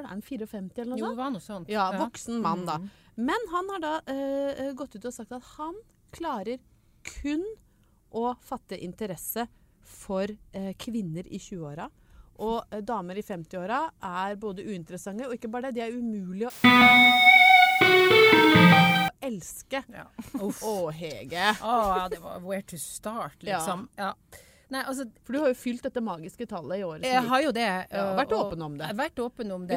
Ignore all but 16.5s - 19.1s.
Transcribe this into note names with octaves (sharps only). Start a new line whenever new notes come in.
B3
F#5
F#4
A4
D#4
F3
G5